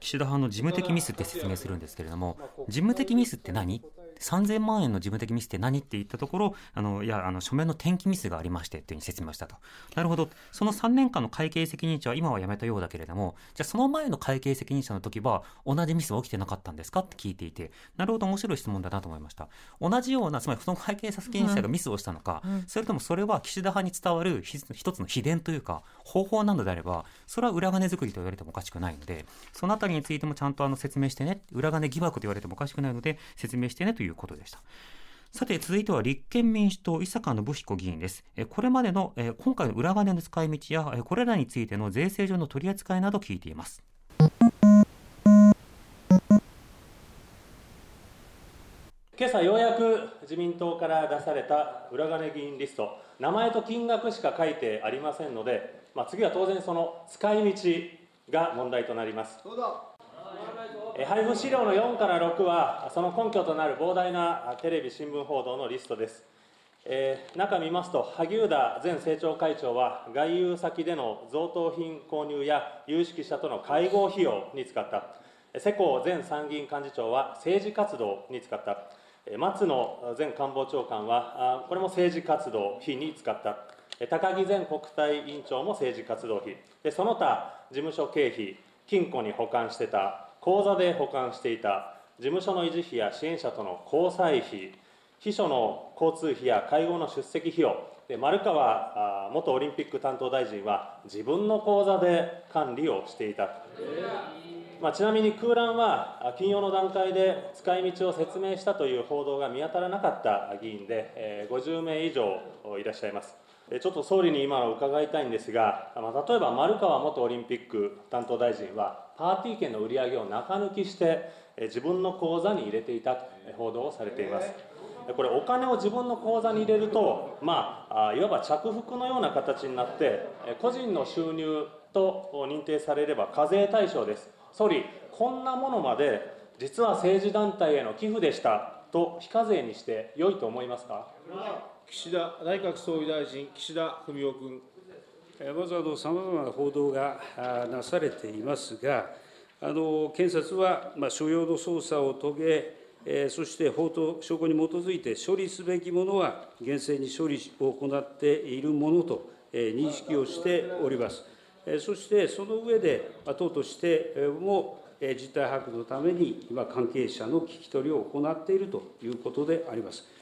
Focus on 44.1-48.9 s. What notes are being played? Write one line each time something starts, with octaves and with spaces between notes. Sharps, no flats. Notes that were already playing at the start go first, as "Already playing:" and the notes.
D#3
A#3
G#3
G#3
F#3
G#3